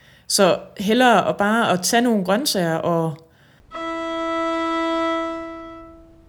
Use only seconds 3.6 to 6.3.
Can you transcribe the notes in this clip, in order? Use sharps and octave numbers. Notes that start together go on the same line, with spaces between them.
E4 E5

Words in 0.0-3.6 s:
Så hellere at bare at tage nogle grøntsager og,